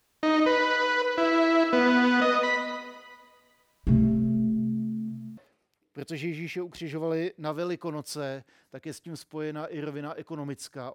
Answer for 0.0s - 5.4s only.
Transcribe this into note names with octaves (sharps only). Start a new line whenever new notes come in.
D#4
B4
E4
B3
D#5
B5
C3 A3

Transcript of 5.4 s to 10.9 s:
Protože Ježíše ukřižovali na Velikonoce, tak je s tím spojena i rovina ekonomická.